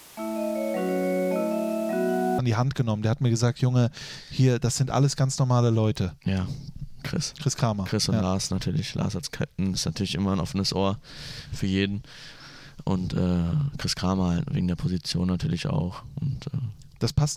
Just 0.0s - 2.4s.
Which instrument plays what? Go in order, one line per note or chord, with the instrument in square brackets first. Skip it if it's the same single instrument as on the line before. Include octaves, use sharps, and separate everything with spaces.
[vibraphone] A3 E4 E5
D#5
C#5
F#3 C#4 F#4 B4
C#5
C#5
A3 E4 D#5
E5
E5
F#3 B3 F#4 E5
F#5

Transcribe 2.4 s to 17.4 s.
an die Hand genommen, der hat mir gesagt, Junge, hier, das sind alles ganz normale Leute. Ja. Chris. Chris Kramer. Chris und. Lars natürlich. Lars als Captain ist natürlich immer ein offenes Ohr für jeden. Und äh, Chris Kramer halt wegen der Position natürlich auch. Und, äh, das passt